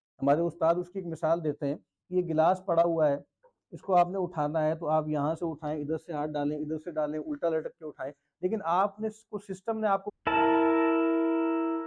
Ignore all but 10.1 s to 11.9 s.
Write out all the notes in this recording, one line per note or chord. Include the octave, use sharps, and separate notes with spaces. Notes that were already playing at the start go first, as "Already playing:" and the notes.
E4 A#4 A5